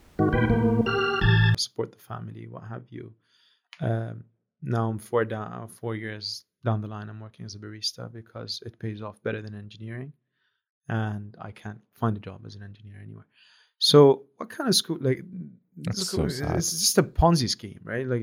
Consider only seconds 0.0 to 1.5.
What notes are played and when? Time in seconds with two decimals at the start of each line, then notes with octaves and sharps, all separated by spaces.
0.19 G#2 D#3 F#4
0.33 A#2 A3 B4 G5
0.50 A2 D#3 A#3
0.86 G4 F6
1.21 A2 E3 A5 G#6 A6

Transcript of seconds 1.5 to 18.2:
support the family, what have you. Um, now I'm four down, four years down the line. I'm working as a barista because it pays off better than engineering, and I can't find a job as an engineer anywhere. So, what kind of school? Like, That's school- so sad. it's just a Ponzi scheme, right? Like,